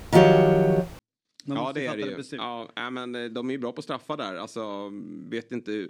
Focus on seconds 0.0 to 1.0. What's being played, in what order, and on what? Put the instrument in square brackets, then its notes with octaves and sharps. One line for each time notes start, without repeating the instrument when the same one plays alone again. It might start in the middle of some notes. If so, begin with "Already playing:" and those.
[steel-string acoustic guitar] D#3 F3 F#3 G4 C#5